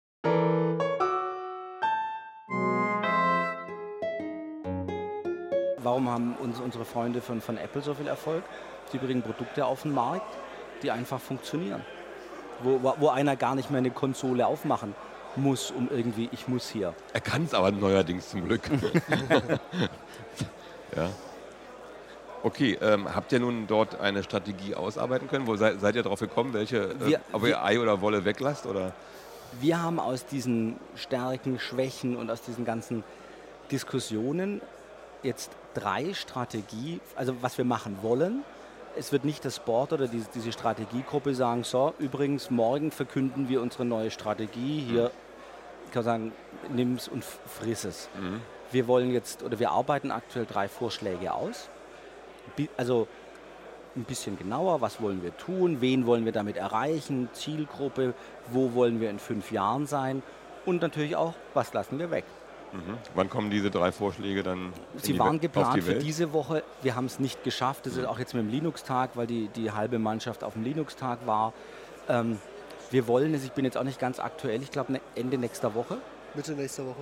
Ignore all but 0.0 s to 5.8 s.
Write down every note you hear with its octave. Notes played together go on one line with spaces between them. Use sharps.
E3 A4 A#4 D5
C#5
F#4 D6 E6
A5 G6
B2 F#3 G#3 C6
F2 F3 C5 E5
G#4
E5
D#4
F#2
G#4
F4
C#5